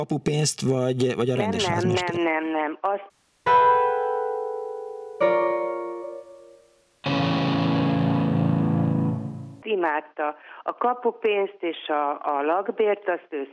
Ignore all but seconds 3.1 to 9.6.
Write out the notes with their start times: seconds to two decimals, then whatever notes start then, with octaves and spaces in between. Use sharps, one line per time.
3.46 G#4 A4 B4 E5 F#5 G5
5.20 F4 A#4 C#5 D5
7.06 A2 C#3 E3 C#4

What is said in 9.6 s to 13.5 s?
imádta. A kapupénzt és a, a lakbért azt ő